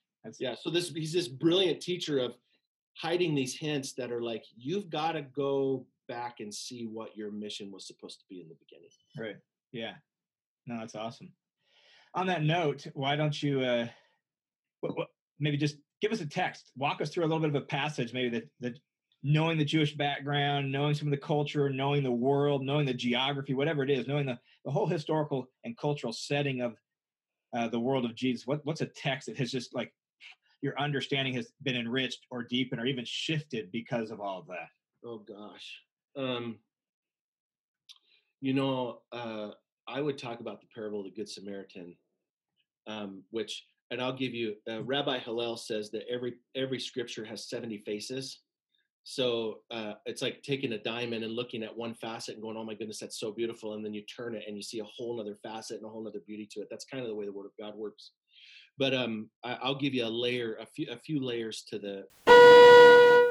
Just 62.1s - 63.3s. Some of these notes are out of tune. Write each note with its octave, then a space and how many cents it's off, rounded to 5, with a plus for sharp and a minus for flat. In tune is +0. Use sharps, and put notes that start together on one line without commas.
B4 -30